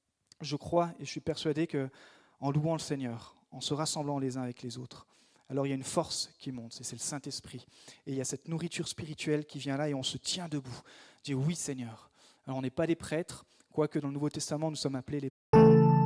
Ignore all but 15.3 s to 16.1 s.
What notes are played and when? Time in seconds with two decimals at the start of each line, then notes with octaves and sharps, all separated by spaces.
15.53 C#3 E3 A3 A4 A5